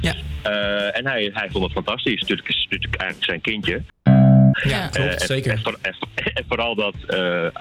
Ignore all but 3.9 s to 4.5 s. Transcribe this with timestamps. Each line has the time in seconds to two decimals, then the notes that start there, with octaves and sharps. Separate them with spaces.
4.07 C2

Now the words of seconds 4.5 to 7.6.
Ja, Eh, klopt, en- zeker. En, voor- en, en vooral dat eh,